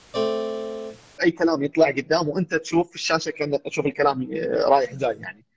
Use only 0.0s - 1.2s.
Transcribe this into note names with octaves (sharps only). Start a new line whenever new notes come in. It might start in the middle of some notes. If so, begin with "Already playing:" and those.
A3 C4 D5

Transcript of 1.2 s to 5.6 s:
أي كلام يطلع قدام وأنت تشوف الشاشة كأنك تشوف الكلام رايح جاي يعني